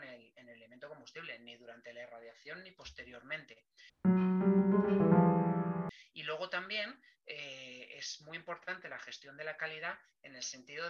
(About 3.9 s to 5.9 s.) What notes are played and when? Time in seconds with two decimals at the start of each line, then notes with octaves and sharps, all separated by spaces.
4.05 F#3
4.41 G3
4.58 G3
4.72 G#3
4.84 G3
5.00 E3
5.12 F3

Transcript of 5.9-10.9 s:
Y luego también eh, es muy importante la gestión de la calidad en el sentido